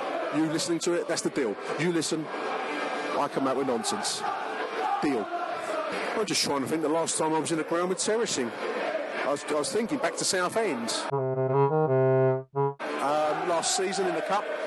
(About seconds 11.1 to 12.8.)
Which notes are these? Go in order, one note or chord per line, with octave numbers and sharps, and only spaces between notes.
C#3
C3
C3
C3
C#3
D#3
C3
C#3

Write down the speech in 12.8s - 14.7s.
um, last season in the Cup,